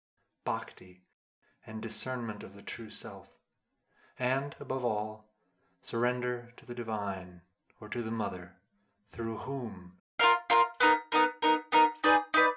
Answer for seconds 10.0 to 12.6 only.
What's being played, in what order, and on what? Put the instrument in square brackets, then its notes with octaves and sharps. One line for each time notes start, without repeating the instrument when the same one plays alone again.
[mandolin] F4 A#4 F5
F4 A#4 F5
B3 D#4 A#4
B3 D#4 A#4
B3 D#4 A#4
B3 D#4 A#4
D#4 G#4 B4 D5
D#4 G#4 B4 D5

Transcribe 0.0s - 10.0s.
bhakti, and discernment of the true self, and, above all, surrender to the divine or to the Mother, through whom